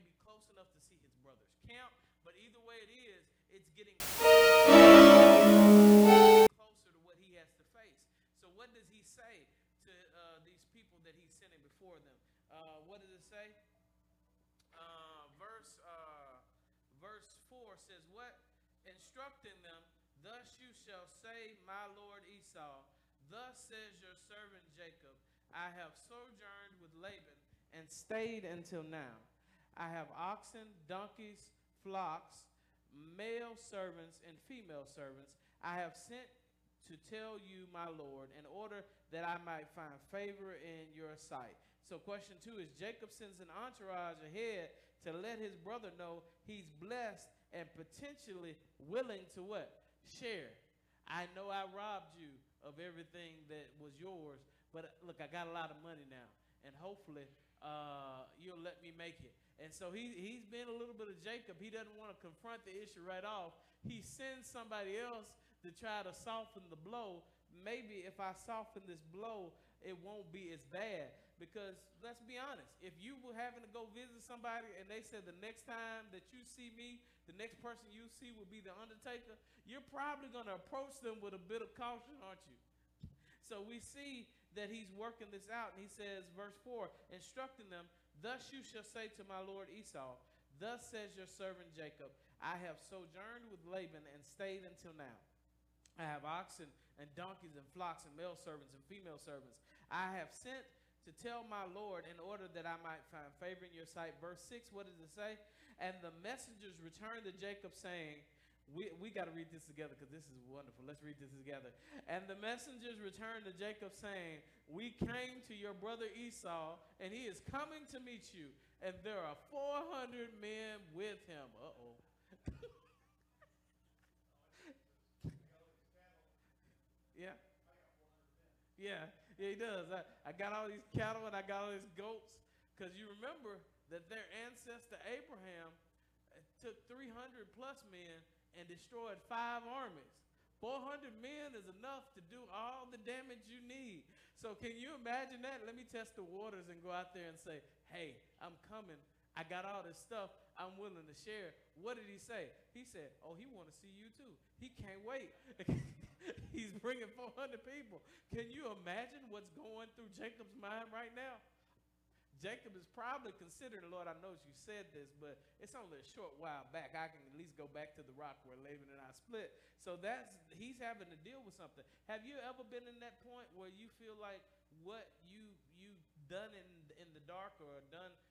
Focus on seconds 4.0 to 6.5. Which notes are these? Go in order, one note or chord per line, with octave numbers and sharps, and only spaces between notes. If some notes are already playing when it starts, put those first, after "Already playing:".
A#4 D#5
G#3 C#4 D#4 E4 D5 E5
G#3
A4 F#5 G5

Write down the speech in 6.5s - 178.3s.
closer to what he has to face. So, what does he say to uh, these people that he's sending before them? Uh, what does it say? Uh, verse, uh, verse 4 says, What? Instructing them, Thus you shall say, My lord Esau, Thus says your servant Jacob, I have sojourned with Laban and stayed until now. I have oxen, donkeys, flocks, male servants, and female servants. I have sent to tell you, my Lord, in order that I might find favor in your sight. So, question two is Jacob sends an entourage ahead to let his brother know he's blessed and potentially willing to what? Share. I know I robbed you of everything that was yours, but uh, look, I got a lot of money now, and hopefully uh, you'll let me make it. And so he, he's been a little bit of Jacob. He doesn't want to confront the issue right off. He sends somebody else to try to soften the blow. Maybe if I soften this blow, it won't be as bad. Because let's be honest, if you were having to go visit somebody and they said the next time that you see me, the next person you see will be the undertaker, you're probably going to approach them with a bit of caution, aren't you? So we see that he's working this out, and he says, verse 4 instructing them, Thus you shall say to my Lord Esau, Thus says your servant Jacob, I have sojourned with Laban and stayed until now. I have oxen and donkeys and flocks and male servants and female servants. I have sent to tell my Lord in order that I might find favor in your sight. Verse 6, what does it say? And the messengers returned to Jacob, saying, we, we got to read this together because this is wonderful. Let's read this together. And the messengers returned to Jacob, saying, We came to your brother Esau, and he is coming to meet you, and there are 400 men with him. Uh oh. yeah. Yeah, yeah, he does. I, I got all these cattle and I got all these goats. Because you remember that their ancestor Abraham uh, took 300 plus men and destroyed five armies. 400 men is enough to do all the damage you need. So, can you imagine that? Let me test the waters and go out there and say, Hey, I'm coming. I got all this stuff. I'm willing to share. What did he say? He said, Oh, he want to see you too. He can't wait. He's bringing 400 people. Can you imagine what's going through Jacob's mind right now? Jacob is probably considering, Lord, I know you said this, but it's only a short while back. I can at least go back to the rock where Laban and I split. So that's he's having to deal with something. Have you ever been in that point where you feel like what you you done in in the dark or done